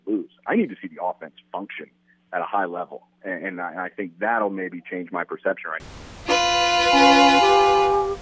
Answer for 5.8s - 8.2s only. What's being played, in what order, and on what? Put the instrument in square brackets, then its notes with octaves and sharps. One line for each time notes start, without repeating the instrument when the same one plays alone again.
[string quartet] F4 B4
[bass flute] C#4 [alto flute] G#5
[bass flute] G4